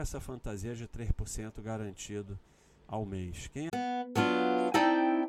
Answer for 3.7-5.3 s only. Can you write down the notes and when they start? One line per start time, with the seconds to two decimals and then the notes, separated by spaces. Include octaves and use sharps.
3.73 B3
4.15 F#3 B3 D4 F4
4.74 C4 D#4 E4 D5 G5 A5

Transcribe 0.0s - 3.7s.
essa fantasia de 3% garantido ao mês. Quem